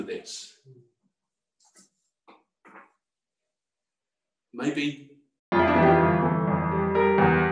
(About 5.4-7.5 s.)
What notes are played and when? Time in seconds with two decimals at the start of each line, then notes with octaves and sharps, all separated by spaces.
5.52 F2 F4
5.59 E4
5.68 D4
5.75 E3 E4
5.83 G4
5.88 F4
5.99 G1
6.23 E3 A4
6.48 F2
6.71 G3
6.95 G3 A#4
7.18 E2